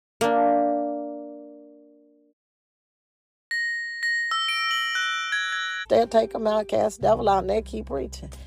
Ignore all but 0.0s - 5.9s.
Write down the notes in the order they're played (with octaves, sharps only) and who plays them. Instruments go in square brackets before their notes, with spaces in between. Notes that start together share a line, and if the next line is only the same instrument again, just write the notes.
[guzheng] A#3 D4
[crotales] A#6
A#6
E6
D7
F#7
F#6
G#6
G#6